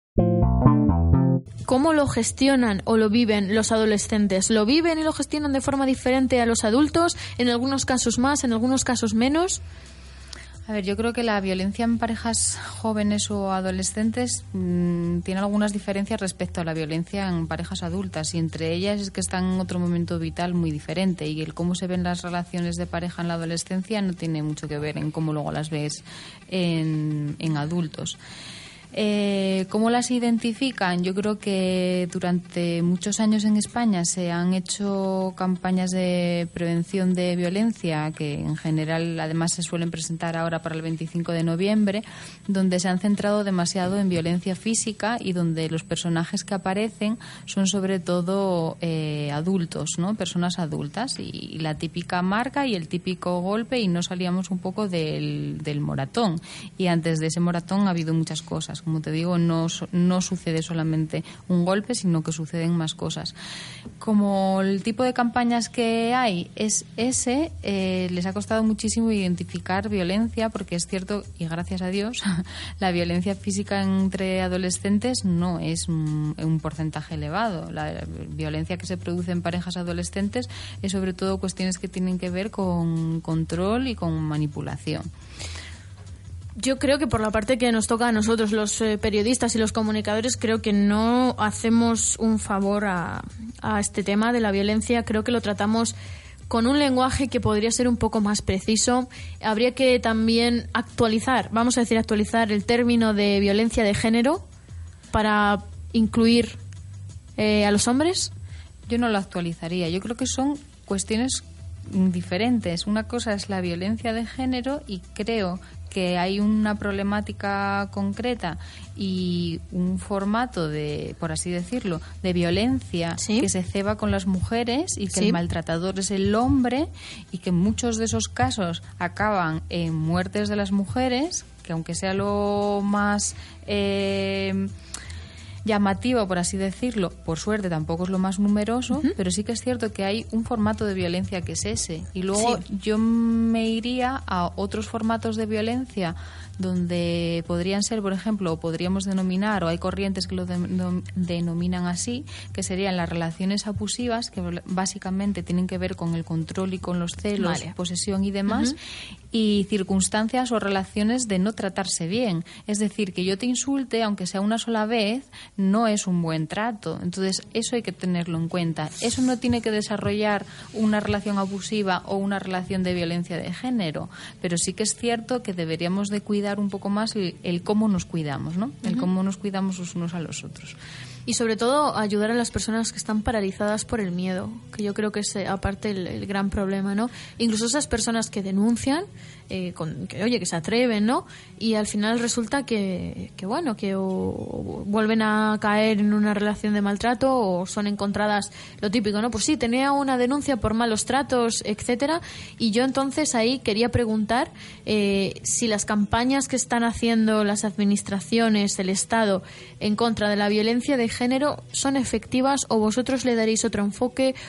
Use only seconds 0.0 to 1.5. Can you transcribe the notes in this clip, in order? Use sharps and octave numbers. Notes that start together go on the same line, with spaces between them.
A2 F3
B1
B2 A3 D4
E2
C3 F3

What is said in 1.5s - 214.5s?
¿cómo lo gestionan o lo viven los adolescentes? ¿Lo viven y lo gestionan de forma diferente a los adultos? ¿En algunos casos más, en algunos casos menos? A ver, yo creo que la violencia en parejas jóvenes o adolescentes mm, tiene algunas diferencias respecto a la violencia en parejas adultas y entre ellas es que están en otro momento vital muy diferente y el cómo se ven las relaciones de pareja en la adolescencia no tiene mucho que ver en cómo luego las ves en, en adultos. Eh, ¿Cómo las identifican? Yo creo que durante muchos años en España se han hecho campañas de prevención de violencia que en general además se suelen presentar ahora para el 25 de noviembre, donde se han centrado demasiado en violencia física y donde los personajes que aparecen son sobre todo eh, adultos, ¿no? Personas adultas y, y la típica marca y el típico golpe y no salíamos un poco del, del moratón. Y antes de ese moratón ha habido muchas cosas Como te digo, no, no sucede solamente un golpe, sino que suceden más cosas. Como el tipo de campañas que hay es ese, eh, les ha costado muchísimo identificar violencia, porque es cierto, y gracias a Dios, la violencia física entre adolescentes no es un porcentaje elevado. La violencia que se produce en parejas adolescentes es sobre todo cuestiones que tienen que ver con control y con manipulación. Yo creo que por la parte que nos toca a nosotros, los eh, periodistas y los comunicadores, creo que no hacemos un favor a, a este tema de la violencia. Creo que lo tratamos con un lenguaje que podría ser un poco más preciso. Habría que también actualizar, vamos a decir actualizar el término de violencia de género para incluir eh, a los hombres. Yo no lo actualizaría. Yo creo que son cuestiones diferentes. Una cosa es la violencia de género y creo que hay una problemática concreta y un formato de, por así decirlo, de violencia que se ceba con las mujeres y que el maltratador es el hombre y que muchos de esos casos acaban en muertes de las mujeres, que aunque sea lo más... Eh, llamativo, por así decirlo, por suerte tampoco es lo más numeroso, pero sí que es cierto que hay un formato de violencia que es ese. Y luego yo me iría a otros formatos de violencia donde podrían ser, por ejemplo, o podríamos denominar, o hay corrientes que lo denominan así, que serían las relaciones abusivas, que básicamente tienen que ver con el control y con los celos, posesión y demás, y circunstancias o relaciones de no tratarse bien. Es decir, que yo te insulte, aunque sea una sola vez, no es un buen trato. Entonces, eso hay que tenerlo en cuenta. Eso no tiene que desarrollar una relación abusiva o una relación de violencia de género, pero sí que es cierto que deberíamos de cuidar un poco más el, cómo nos cuidamos, ¿no? El cómo nos cuidamos los unos a los otros. Y sobre todo ayudar a las personas que están paralizadas por el miedo, que yo creo que es eh, aparte el, gran problema, ¿no? Incluso esas personas que denuncian, eh, con, que oye, que se atreven, ¿no? Y al final resulta que, que bueno, que vuelven a caer en una relación de maltrato o son encontradas lo típico, ¿no? Pues sí, tenía una denuncia por malos tratos, etcétera. Y yo entonces ahí quería preguntar eh, si las campañas que están haciendo las administraciones, el Estado, en contra de la violencia de género son efectivas o vosotros le daréis otro enfoque